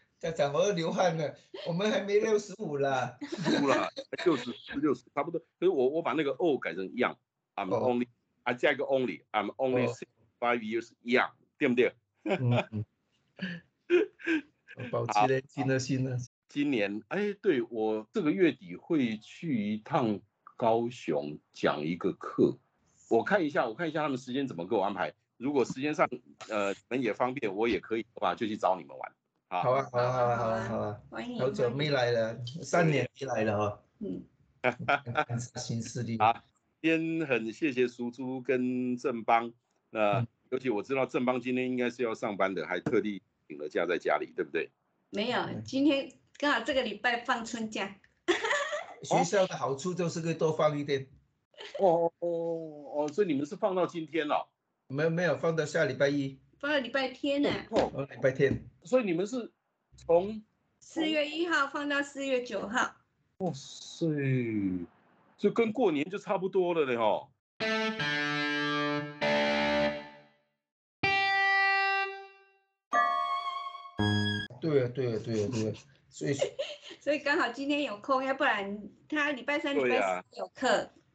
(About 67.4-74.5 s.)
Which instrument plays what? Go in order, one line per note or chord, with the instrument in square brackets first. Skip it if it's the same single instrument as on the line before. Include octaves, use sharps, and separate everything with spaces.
[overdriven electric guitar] A3
D3
A3 D4
G4
[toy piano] D#5 F5 D6 [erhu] C#6
[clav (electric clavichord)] G#2 [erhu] G#6